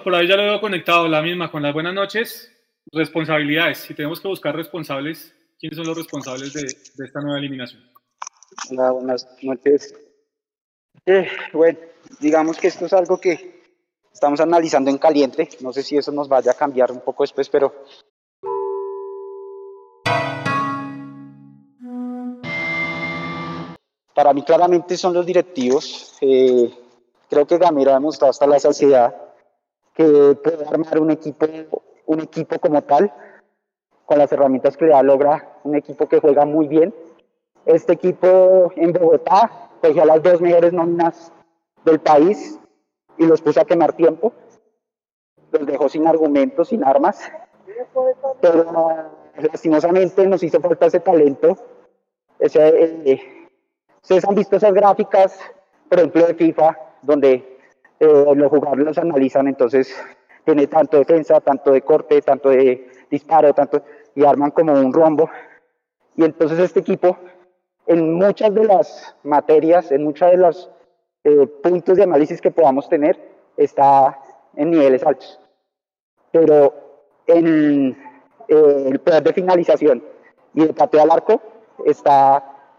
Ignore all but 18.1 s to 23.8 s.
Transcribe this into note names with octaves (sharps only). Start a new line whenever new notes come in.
G4 A#4 A5 B5
A#2 C#3 D#4 B4 E5 G5
G#3 C#4
B3
F2 E3 D5 C7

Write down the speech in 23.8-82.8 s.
para mí claramente son los directivos. Eh, creo que Gamero ha demostrado hasta la saciedad que puede armar un equipo, un equipo como tal, con las herramientas que le da, logra un equipo que juega muy bien. Este equipo en Bogotá cogió a las dos mejores nóminas del país y los puso a quemar tiempo. Los dejó sin argumentos, sin armas. Pero lastimosamente nos hizo falta ese talento. Ese, eh, ustedes han visto esas gráficas, por ejemplo, de FIFA, donde eh, los jugadores los analizan, entonces tiene tanto defensa, tanto de corte, tanto de disparo, tanto y arman como un rombo. Y entonces este equipo, en muchas de las materias, en muchos de los eh, puntos de análisis que podamos tener, está en niveles altos. Pero en eh, el poder de finalización y de pateo al arco está